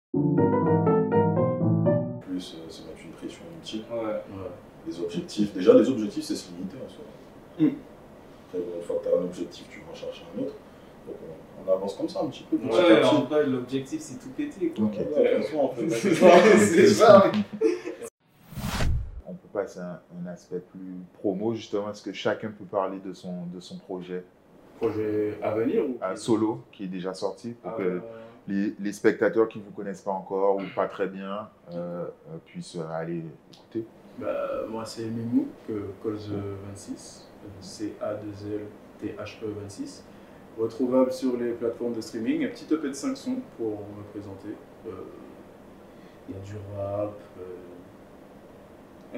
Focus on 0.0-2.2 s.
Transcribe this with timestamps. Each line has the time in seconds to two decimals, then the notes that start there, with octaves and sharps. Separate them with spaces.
0.13 F#2 D3 F3
0.38 G#1 A#4
0.52 B4
0.62 G#2 E3 A#4
0.86 G#1 A4
1.12 G#2 E3 A#4
1.36 B1 C5
1.60 A2 E3
1.85 B1 D5